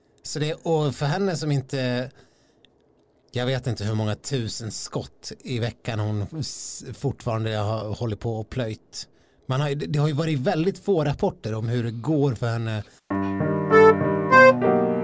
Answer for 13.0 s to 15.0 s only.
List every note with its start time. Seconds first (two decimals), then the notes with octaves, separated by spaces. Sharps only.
13.10 G2
13.40 D#3 G3
13.70 G2 A4
14.01 D#3 G3
14.31 B2 C5
14.62 F#3 A#3 D#4 G4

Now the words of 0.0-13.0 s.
Så det, och för henne som inte, jag vet inte hur många tusen skott i veckan hon fortfarande har hållit på och plöjt. Man har, det har ju varit väldigt få rapporter om hur det går för henne.